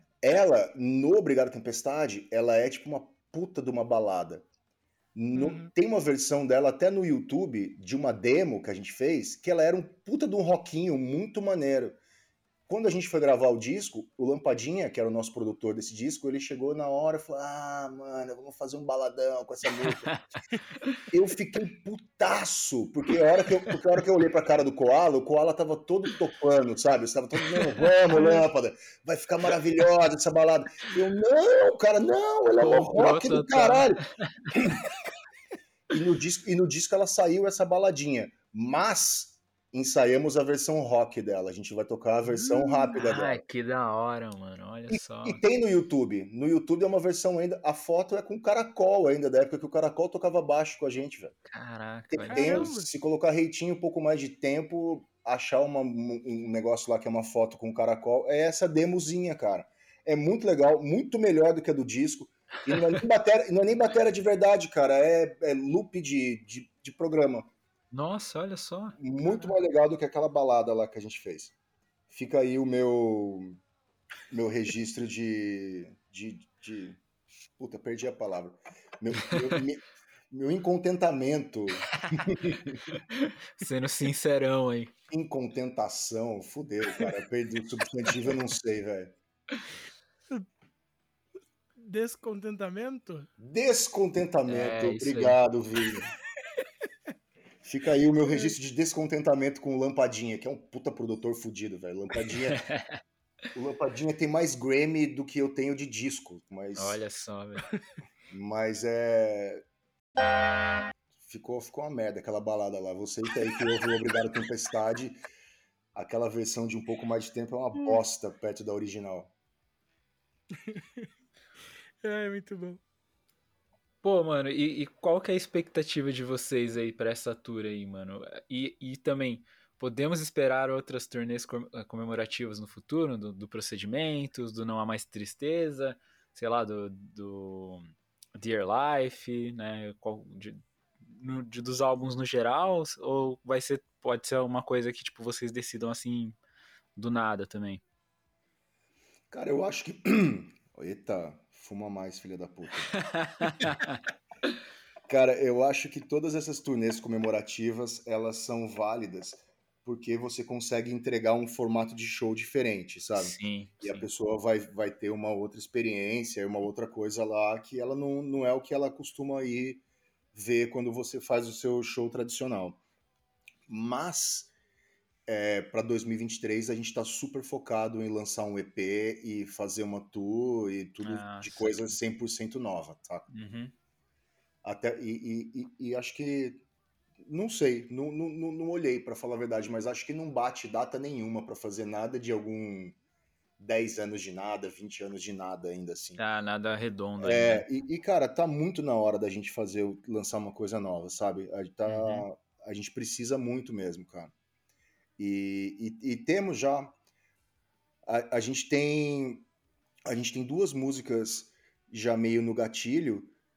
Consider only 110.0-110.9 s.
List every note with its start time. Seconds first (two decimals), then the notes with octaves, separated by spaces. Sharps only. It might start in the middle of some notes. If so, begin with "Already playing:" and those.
110.17 F2 G#3 C5 E5 G5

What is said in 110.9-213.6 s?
Ficou, ficou uma merda aquela balada lá. Você que aí que ouve o Obrigado Tempestade, aquela versão de um pouco mais de tempo é uma bosta perto da original. é, muito bom. Pô, mano, e, e, qual que é a expectativa de vocês aí para essa tour aí, mano? E, e também, podemos esperar outras turnês eh, comemorativas no futuro, do, do do Não Há Mais Tristeza, sei lá, do, do Dear Life, né? Qual, de, no, de, dos álbuns no geral, ou vai ser, pode ser uma coisa que, tipo, vocês decidam assim, do nada também? Cara, eu acho que... Eita, Fuma mais, filha da puta. Cara, eu acho que todas essas turnês comemorativas, elas são válidas porque você consegue entregar um formato de show diferente, sabe? Sim. E sim. a pessoa vai, vai ter uma outra experiência, uma outra coisa lá que ela não, não é o que ela costuma ir ver quando você faz o seu show tradicional. Mas é, para 2023 a gente está super focado em lançar um EP e fazer uma tour e tudo ah, de sim. coisas 100% nova, tá? Uhum. Até, e, e, e, acho que, não sei, não, não, não olhei para falar a verdade, mas acho que não bate data nenhuma para fazer nada de algum 10 anos de nada, 20 anos de nada ainda assim. Tá, nada redondo. É, e, e, cara, tá muito na hora da gente fazer, lançar uma coisa nova, sabe? Tá, uhum. a gente precisa muito mesmo, cara. E, e, e temos já. A, a, gente tem. A gente tem duas músicas já meio no gatilho.